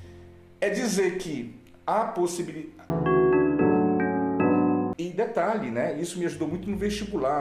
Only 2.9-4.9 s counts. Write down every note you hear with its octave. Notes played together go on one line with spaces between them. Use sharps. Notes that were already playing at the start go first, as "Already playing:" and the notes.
Already playing: D2 C#3 E3
F#4
D4
G#2 F#3 A3 D4
C#4
G#2 F#3 B3 D4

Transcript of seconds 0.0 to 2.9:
É dizer que há possibilidade.